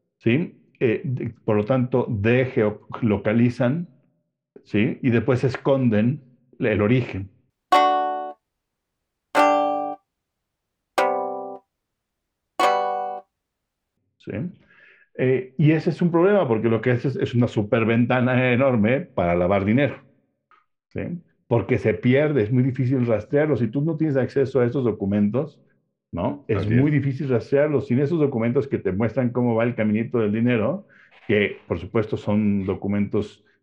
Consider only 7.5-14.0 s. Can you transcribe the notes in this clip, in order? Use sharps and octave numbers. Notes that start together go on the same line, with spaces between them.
A3 D4 F#4
D3 G3 D4 G4
C3 G3 B3
B2 G3 B3 F#4